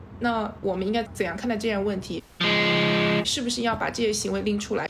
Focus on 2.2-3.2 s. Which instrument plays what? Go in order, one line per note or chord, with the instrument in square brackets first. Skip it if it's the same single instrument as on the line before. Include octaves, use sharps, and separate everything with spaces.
[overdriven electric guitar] F3 G#3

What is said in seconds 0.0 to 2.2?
那我们应该怎样看待这样问题？